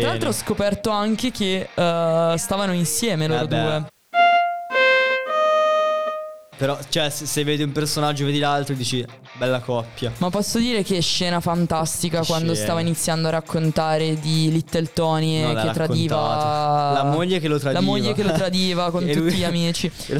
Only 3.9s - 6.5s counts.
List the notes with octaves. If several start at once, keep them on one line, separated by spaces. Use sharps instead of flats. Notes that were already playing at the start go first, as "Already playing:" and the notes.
F5
C5
D#5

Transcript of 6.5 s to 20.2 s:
Però, cioè, se, se vedi un personaggio, vedi l'altro, dici, bella coppia. Ma posso dire che scena fantastica Che quando scena. stava iniziando a raccontare di Little Tony No, e che tradiva. La moglie che lo tradiva. La moglie che lo tradiva con E tutti lui- gli amici.